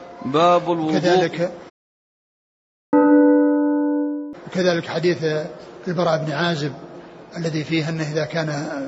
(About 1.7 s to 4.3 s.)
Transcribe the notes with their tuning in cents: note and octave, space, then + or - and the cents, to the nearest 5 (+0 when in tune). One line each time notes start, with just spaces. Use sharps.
D4 +0 B4 +0